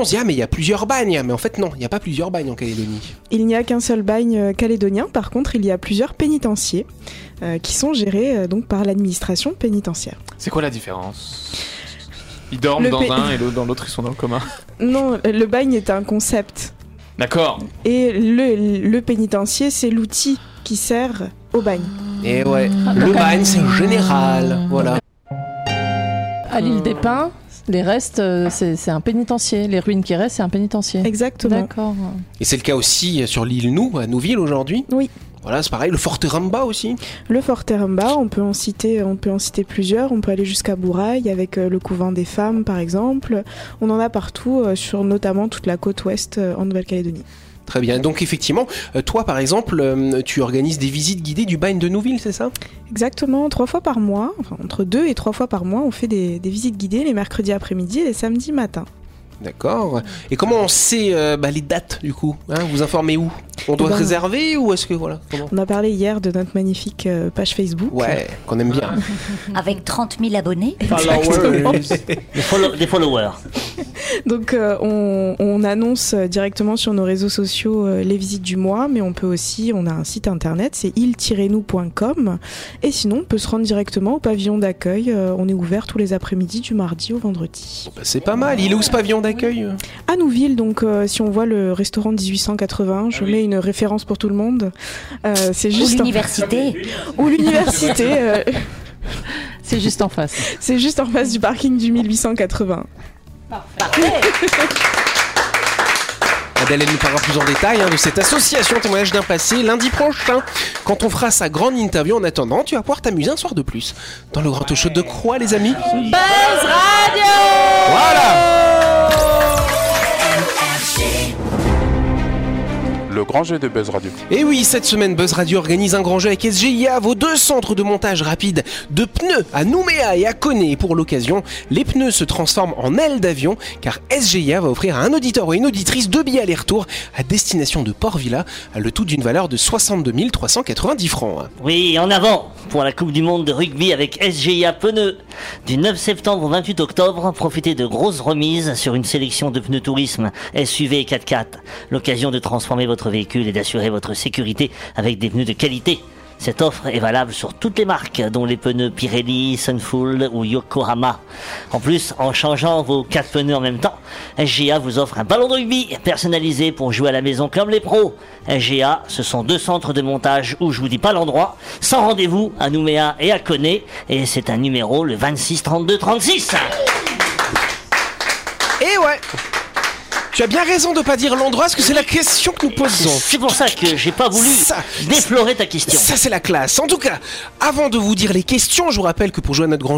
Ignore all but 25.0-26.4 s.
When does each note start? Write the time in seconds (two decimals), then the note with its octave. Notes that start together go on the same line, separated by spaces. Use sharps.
25.31 C#3 F5
25.66 G#2 G3 C4 G#4 G5 A#5